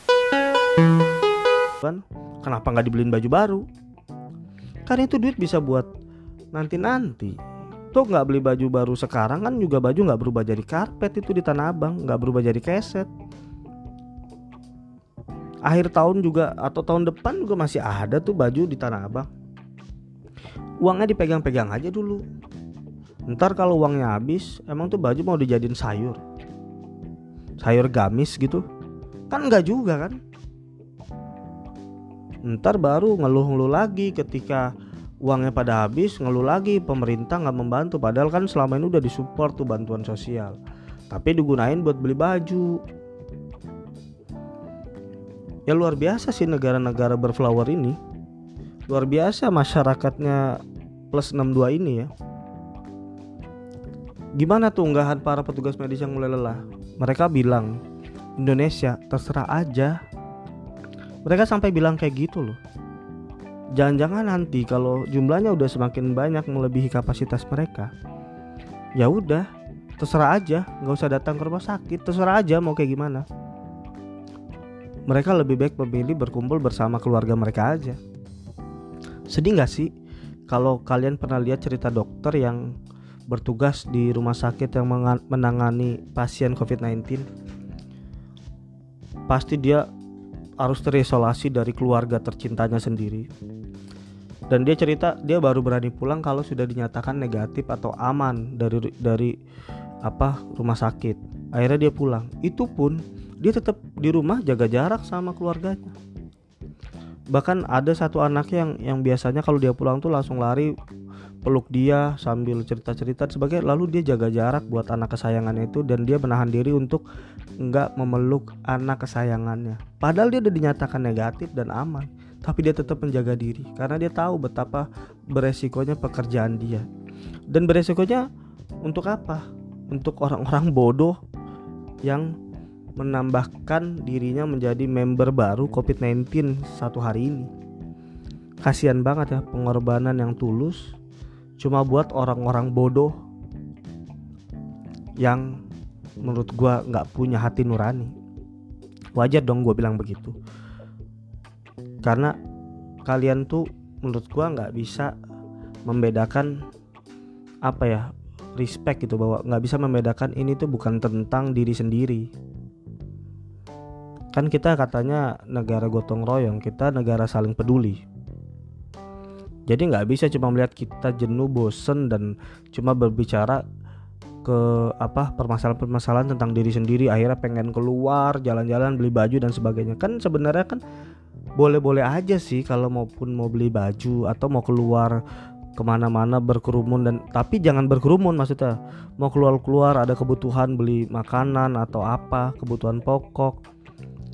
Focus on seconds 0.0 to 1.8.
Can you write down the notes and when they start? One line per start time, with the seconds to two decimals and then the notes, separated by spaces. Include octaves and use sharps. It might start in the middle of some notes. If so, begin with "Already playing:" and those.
0.09 B4
0.32 C#4
0.55 B4
0.77 E3
1.00 B4
1.23 G#4
1.45 B4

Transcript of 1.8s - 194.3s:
kan. Kenapa nggak dibeliin baju baru? Kan itu duit bisa buat nanti-nanti Tuh nggak beli baju baru sekarang kan juga baju nggak berubah jadi karpet itu di Tanah Abang, nggak berubah jadi keset. Akhir tahun juga atau tahun depan juga masih ada tuh baju di Tanah Abang. Uangnya dipegang-pegang aja dulu. Ntar kalau uangnya habis, emang tuh baju mau dijadiin sayur. Sayur gamis gitu. Kan nggak juga kan? Ntar baru ngeluh-ngeluh lagi ketika uangnya pada habis ngeluh lagi pemerintah nggak membantu padahal kan selama ini udah disupport tuh bantuan sosial. Tapi digunain buat beli baju. Ya luar biasa sih negara-negara berflower ini. Luar biasa masyarakatnya plus 62 ini ya. Gimana tuh unggahan para petugas medis yang mulai lelah? Mereka bilang Indonesia terserah aja. Mereka sampai bilang kayak gitu loh jangan-jangan nanti kalau jumlahnya udah semakin banyak melebihi kapasitas mereka ya udah terserah aja nggak usah datang ke rumah sakit terserah aja mau kayak gimana. Mereka lebih baik memilih berkumpul bersama keluarga mereka aja. Sedih nggak sih kalau kalian pernah lihat cerita dokter yang bertugas di rumah sakit yang menangani pasien COVID-19 pasti dia harus terisolasi dari keluarga tercintanya sendiri. Dan dia cerita dia baru berani pulang kalau sudah dinyatakan negatif atau aman dari dari apa rumah sakit. Akhirnya dia pulang. Itu pun dia tetap di rumah jaga jarak sama keluarganya. Bahkan ada satu anak yang yang biasanya kalau dia pulang tuh langsung lari peluk dia sambil cerita-cerita sebagai lalu dia jaga jarak buat anak kesayangannya itu dan dia menahan diri untuk nggak memeluk anak kesayangannya. Padahal dia udah dinyatakan negatif dan aman tapi dia tetap menjaga diri karena dia tahu betapa beresikonya pekerjaan dia. Dan beresikonya untuk apa? Untuk orang-orang bodoh yang menambahkan dirinya menjadi member baru COVID-19 satu hari ini. Kasihan banget ya pengorbanan yang tulus cuma buat orang-orang bodoh yang menurut gua nggak punya hati nurani. Wajar dong gue bilang begitu. Karena kalian tuh menurut gua nggak bisa membedakan apa ya respect gitu bahwa nggak bisa membedakan ini tuh bukan tentang diri sendiri kan kita katanya negara gotong royong kita negara saling peduli jadi nggak bisa cuma melihat kita jenuh bosen dan cuma berbicara ke apa permasalahan-permasalahan tentang diri sendiri. Akhirnya pengen keluar jalan-jalan beli baju dan sebagainya. Kan sebenarnya kan boleh-boleh aja sih kalau maupun mau beli baju atau mau keluar ke mana-mana berkerumun dan tapi jangan berkerumun maksudnya. Mau keluar-keluar ada kebutuhan beli makanan atau apa kebutuhan pokok